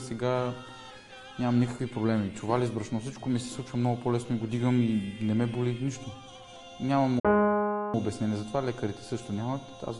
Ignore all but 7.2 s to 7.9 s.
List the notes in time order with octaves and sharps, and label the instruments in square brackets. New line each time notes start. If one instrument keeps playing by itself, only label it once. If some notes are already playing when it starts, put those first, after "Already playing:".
[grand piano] G#3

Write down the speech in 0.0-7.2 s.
сега нямам никакви проблеми. Чували с брашно, всичко ми се случва много по-лесно и го дигам и не ме боли нищо. Нямам